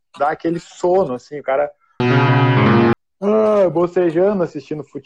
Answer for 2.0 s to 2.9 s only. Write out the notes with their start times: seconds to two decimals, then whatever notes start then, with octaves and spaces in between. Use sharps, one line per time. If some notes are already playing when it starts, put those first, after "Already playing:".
Already playing: B2
2.10 C#3
2.28 B2
2.57 G#2
2.66 A#2